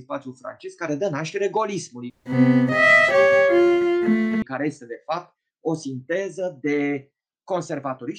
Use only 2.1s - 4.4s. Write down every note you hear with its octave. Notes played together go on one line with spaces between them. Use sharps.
C3 B3
D#5 E5
G4 C#5
F4
A3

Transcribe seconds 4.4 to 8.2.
care este de fapt o sinteză de conservatorism